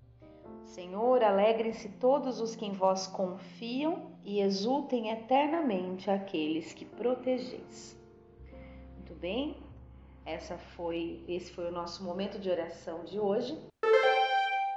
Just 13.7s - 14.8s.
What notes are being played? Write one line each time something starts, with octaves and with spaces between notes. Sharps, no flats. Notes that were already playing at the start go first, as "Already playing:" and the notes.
A4
C5
G5